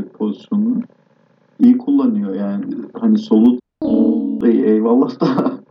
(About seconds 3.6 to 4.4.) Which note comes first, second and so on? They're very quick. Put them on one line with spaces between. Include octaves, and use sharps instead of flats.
D#4 C#4 A#3 A3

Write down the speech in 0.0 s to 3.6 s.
bir pozisyonunu. İyi kullanıyor yani. Hani solu